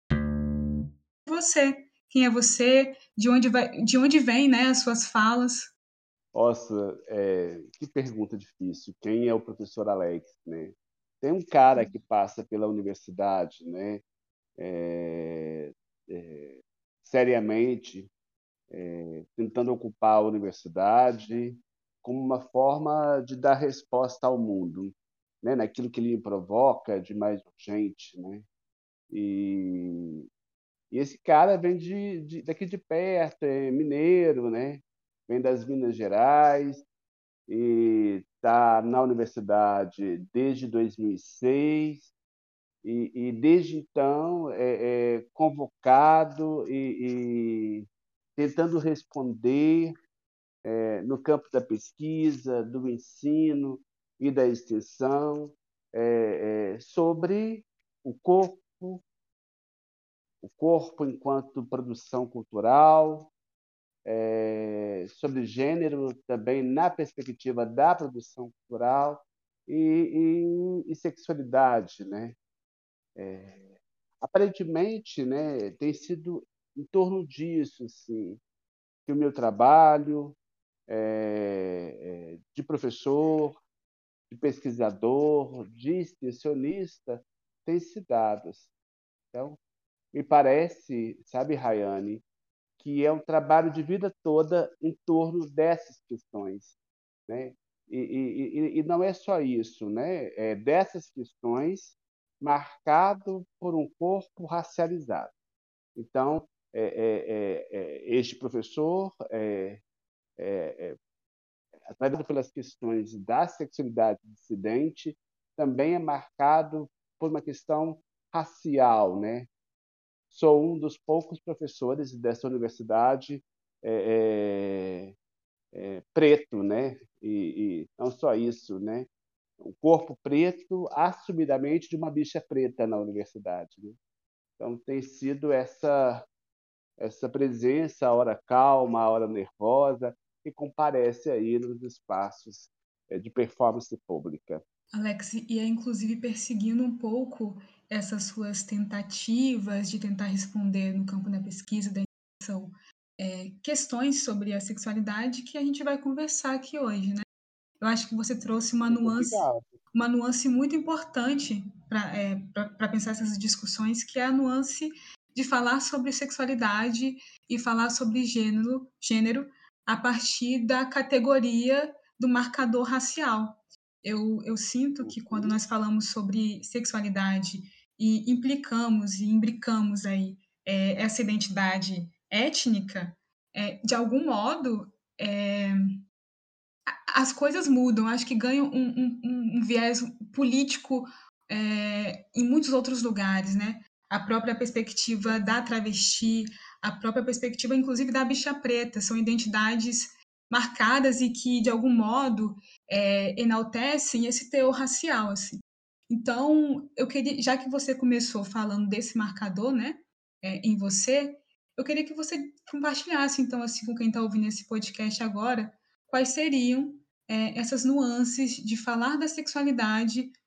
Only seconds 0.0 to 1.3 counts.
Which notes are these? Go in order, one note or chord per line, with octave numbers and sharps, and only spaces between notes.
D2